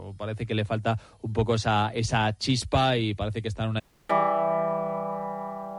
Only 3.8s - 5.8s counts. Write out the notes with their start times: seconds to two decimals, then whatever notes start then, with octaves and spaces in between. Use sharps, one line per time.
4.09 E3 G3